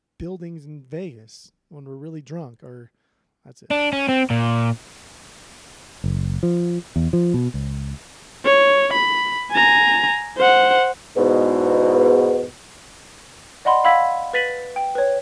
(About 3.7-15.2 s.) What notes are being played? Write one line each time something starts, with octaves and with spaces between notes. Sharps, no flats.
D4
C#4
C4
A#2
F#1
F3
E2
F3
B2
C#2
C#5
B5
G#5 A#5
C5 F#5
E2 G#2 B2
D5 D#5 F#5 B5 C6
F5 F#5 B5 E6 G#6 B6
B4 A6 B6 D#7 F#7
G5
B4 C#5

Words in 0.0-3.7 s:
buildings in Vegas when we're really drunk or that's it.